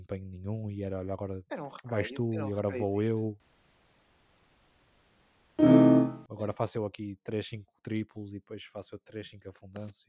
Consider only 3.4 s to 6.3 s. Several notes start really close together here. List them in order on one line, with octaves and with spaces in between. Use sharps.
D#4 C3 E3 A3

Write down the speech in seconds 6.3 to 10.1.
Agora faço eu aqui 3, 5 triplos, e depois faço eu 3, 5 afundanços, e